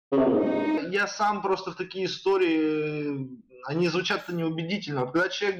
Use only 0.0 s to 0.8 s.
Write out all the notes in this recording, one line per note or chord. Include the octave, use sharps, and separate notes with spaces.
C#3
C3
A#2
G#2
G2 D#4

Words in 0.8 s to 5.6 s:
я сам просто в такие истории, они звучат-то неубедительно. Вот когда человек